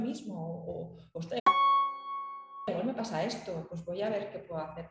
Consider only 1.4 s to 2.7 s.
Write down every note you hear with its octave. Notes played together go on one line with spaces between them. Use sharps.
C#6